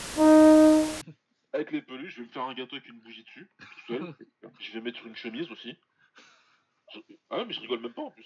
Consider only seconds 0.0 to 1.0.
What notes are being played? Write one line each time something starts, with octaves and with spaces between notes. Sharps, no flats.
D#4